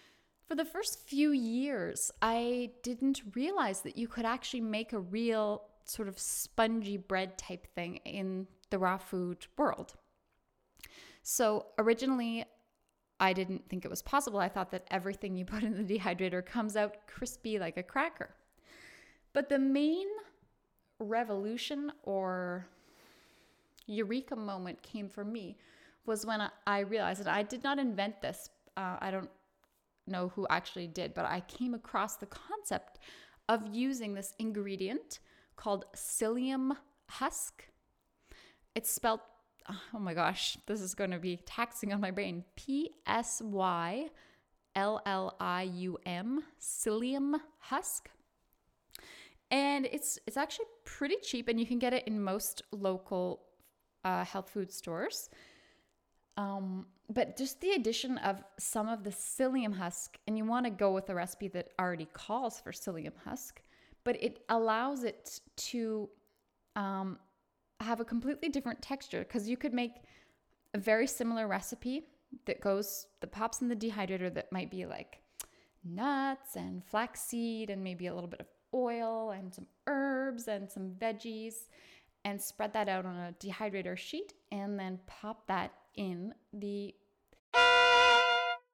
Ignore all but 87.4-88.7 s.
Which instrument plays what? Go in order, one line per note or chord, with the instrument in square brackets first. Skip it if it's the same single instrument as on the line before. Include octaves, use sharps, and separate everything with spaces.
[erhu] B4 [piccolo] F5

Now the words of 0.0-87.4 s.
For the first few years, I didn't realize that you could actually make a real sort of spongy bread type thing in the raw food world. So originally, I didn't think it was possible. I thought that everything you put in the dehydrator comes out crispy like a cracker. But the main revolution or eureka moment came for me was when I realized that I did not invent this. Uh, I don't know who actually did, but I came across the concept of using this ingredient called psyllium husk. It's spelled, oh my gosh, this is going to be taxing on my brain P S Y L L I U M, psyllium husk. And it's it's actually pretty cheap, and you can get it in most local uh, health food stores. Um, but just the addition of some of the psyllium husk, and you want to go with a recipe that already calls for psyllium husk, but it allows it to um, have a completely different texture because you could make a very similar recipe that goes that pops in the dehydrator that might be like nuts and flaxseed and maybe a little bit of oil and some herbs and some veggies and spread that out on a dehydrator sheet and then pop that in the